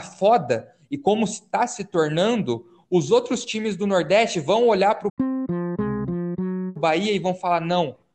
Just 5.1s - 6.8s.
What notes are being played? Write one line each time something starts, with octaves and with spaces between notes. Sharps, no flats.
C4
F3
C#2 C3 G#3
F3
F#3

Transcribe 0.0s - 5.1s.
foda, e como está se tornando, os outros times do Nordeste vão olhar para o